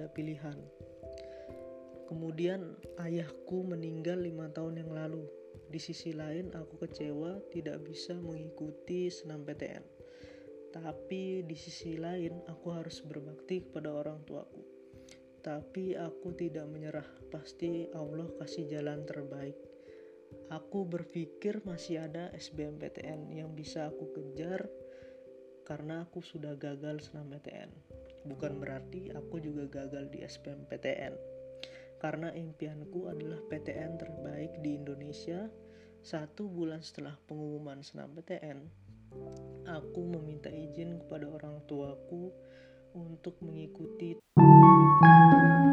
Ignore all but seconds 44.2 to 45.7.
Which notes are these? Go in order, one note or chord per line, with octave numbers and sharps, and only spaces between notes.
D3 F#3 E4 A5
C#6
E3 G#5 G#6
C#4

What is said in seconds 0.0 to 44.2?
ada pilihan kemudian ayahku meninggal lima tahun yang lalu di sisi lain, aku kecewa tidak bisa mengikuti senam PTN. Tapi di sisi lain, aku harus berbakti kepada orang tuaku. Tapi aku tidak menyerah, pasti Allah kasih jalan terbaik. Aku berpikir masih ada SBMPTN yang bisa aku kejar karena aku sudah gagal senam PTN. Bukan berarti aku juga gagal di SBMPTN. karena impianku adalah PTN terbaik di Indonesia. Satu bulan setelah pengumuman senam PTN, aku meminta izin kepada orang tuaku untuk mengikuti